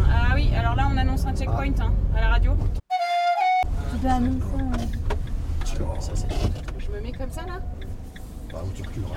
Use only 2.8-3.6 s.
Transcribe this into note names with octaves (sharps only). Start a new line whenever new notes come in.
F#5
F5
G#5
F#5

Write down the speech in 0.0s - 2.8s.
Ah oui, alors là on annonce un checkpoint hein, à la radio.